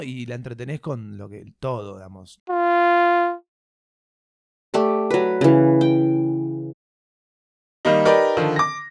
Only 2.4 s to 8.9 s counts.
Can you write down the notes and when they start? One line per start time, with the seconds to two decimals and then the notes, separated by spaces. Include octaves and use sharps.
2.50 F4
4.74 A3 G4 D5
5.11 F#3 B4
5.41 C#3 E3
5.81 G5
7.85 D#3 G3 A#3 D#4
8.05 D#4 G4 A#4 B4 D5 D#5
8.37 D3 D#3 F3
8.56 D6 A#6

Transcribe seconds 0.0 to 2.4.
y la entretenés con lo que todo, digamos.